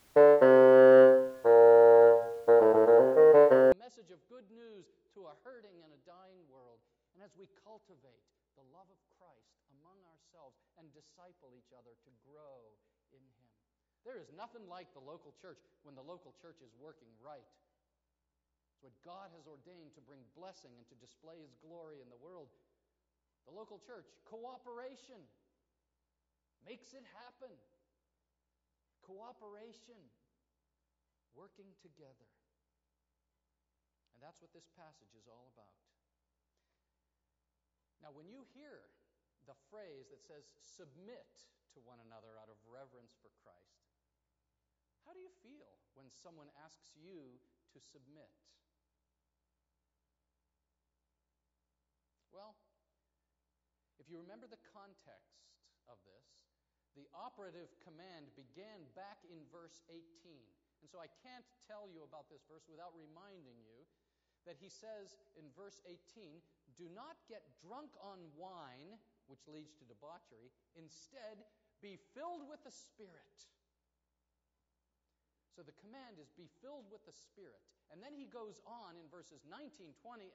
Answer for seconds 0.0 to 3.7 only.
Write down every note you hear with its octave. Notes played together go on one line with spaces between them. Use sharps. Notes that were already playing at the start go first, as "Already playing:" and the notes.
D3
C3
A#2
A#2
A2
A2
A#2
C3
D#3
D3
C3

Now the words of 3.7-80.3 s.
message of good news to a hurting and a dying world, and as we cultivate the love of Christ among ourselves and disciple each other to grow in Him. There is nothing like the local church when the local church is working right. It's what God has ordained to bring blessing and to display His glory in the world. The local church, cooperation, makes it happen. Cooperation, working together. And that's what this passage is all about. Now, when you hear the phrase that says, submit to one another out of reverence for Christ, how do you feel when someone asks you to submit? Well, if you remember the context of this, the operative command began back in verse 18. And so I can't tell you about this verse without reminding you that he says in verse 18, Do not get drunk on wine, which leads to debauchery. Instead, be filled with the Spirit. So the command is be filled with the Spirit. And then he goes on in verses 19, 20,